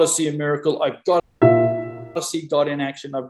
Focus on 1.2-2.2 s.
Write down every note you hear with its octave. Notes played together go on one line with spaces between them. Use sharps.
A#2 E5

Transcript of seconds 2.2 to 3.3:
to see God in action. I've